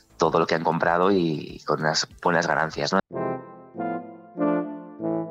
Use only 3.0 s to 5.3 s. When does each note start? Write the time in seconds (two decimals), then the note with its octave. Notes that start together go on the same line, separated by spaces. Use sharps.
3.11 F2 C3 E3 G#3 C4
3.74 A2 F3 B3 F4
4.36 F3 A3 D4
4.99 A2 E3